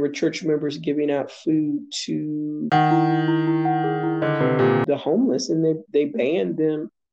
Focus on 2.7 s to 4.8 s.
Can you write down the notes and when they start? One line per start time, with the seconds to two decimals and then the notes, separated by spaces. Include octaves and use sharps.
2.72 D#3 F#5
2.91 E4
3.10 E4
3.28 E4
3.47 E4
3.65 F#5
3.84 G#4
4.03 E4
4.22 D3 D#5
4.40 C3 B4
4.59 A#2 G4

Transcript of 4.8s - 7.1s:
the homeless, and they they banned them